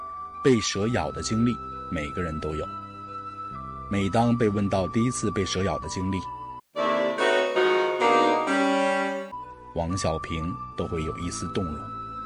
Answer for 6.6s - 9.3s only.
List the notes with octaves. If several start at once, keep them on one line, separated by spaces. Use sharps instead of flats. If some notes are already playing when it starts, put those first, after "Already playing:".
D#2 C3 A3 E4 D5
A3 C4 D#4 F#4 B4 C#5
G#2 D#3 F3 D#4 F#4
B2 G#3 A#3 D4 D#4
G3 C#4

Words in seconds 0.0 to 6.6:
被蛇咬的经历，每个人都有。每当被问到第一次被蛇咬的经历，